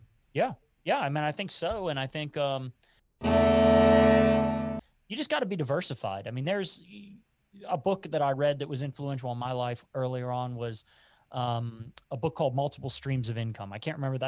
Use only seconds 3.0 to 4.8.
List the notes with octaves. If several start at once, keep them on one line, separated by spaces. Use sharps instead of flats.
E2 D3 A3